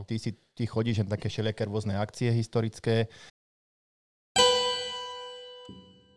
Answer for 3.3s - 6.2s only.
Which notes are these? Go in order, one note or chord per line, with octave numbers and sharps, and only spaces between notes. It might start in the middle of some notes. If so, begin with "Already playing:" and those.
B4 G5